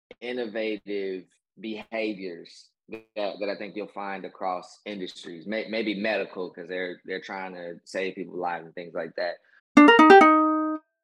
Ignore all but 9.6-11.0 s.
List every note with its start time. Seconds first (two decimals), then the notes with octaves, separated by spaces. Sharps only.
9.77 D4
9.88 A#4
9.99 D#4
10.10 G4
10.21 D#4